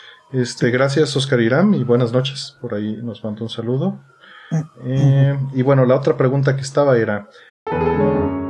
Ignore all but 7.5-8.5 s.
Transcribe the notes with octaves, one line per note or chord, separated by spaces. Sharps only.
A4
E2 B4
G#4
A4
D3 G#3
C#5
F#2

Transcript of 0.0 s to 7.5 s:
Este, gracias Oscar Irán y buenas noches. Por ahí nos mandó un saludo. Eh, y bueno, la otra pregunta que estaba era,